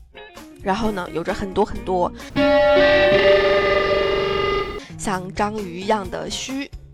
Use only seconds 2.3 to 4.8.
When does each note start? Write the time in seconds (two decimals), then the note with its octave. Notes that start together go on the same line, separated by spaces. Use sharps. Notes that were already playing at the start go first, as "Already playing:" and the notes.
2.36 C#4 D5
2.76 F#4 G5
3.13 G4 G#4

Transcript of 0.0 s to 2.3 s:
然后呢，有着很多很多